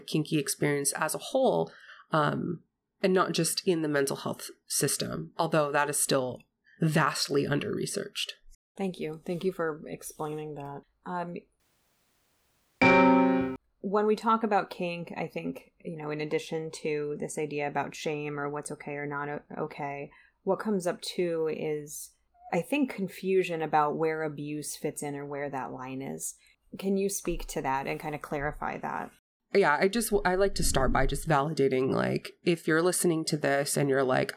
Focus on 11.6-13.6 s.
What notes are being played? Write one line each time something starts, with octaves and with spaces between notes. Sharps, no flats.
C3 F#3 C4 D7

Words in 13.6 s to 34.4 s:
when we talk about kink, I think, you know, in addition to this idea about shame or what's okay or not okay, what comes up too is, I think, confusion about where abuse fits in or where that line is. Can you speak to that and kind of clarify that? Yeah, I just, I like to start by just validating, like, if you're listening to this and you're like,